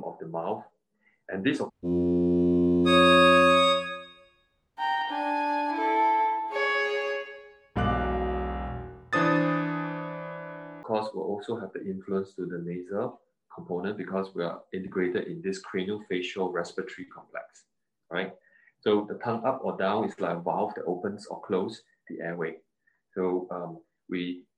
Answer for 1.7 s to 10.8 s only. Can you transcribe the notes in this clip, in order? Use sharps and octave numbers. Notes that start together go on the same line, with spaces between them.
F2
C#5 D#6
G5 A#5
D4 G#5
E4 A4
G#4 C#5
E1 B1 F5 D6 F#6
E3 D4 C5 D#6 A6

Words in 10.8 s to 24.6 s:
course, will also have the influence to the nasal component because we are integrated in this craniofacial respiratory complex, right? So the tongue up or down is like a valve that opens or closes the airway. So um, we,